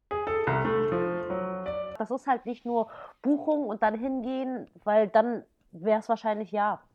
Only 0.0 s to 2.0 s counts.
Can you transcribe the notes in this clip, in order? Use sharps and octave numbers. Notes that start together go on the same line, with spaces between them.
G#4
A4
C2
A3
F3
F#3
D5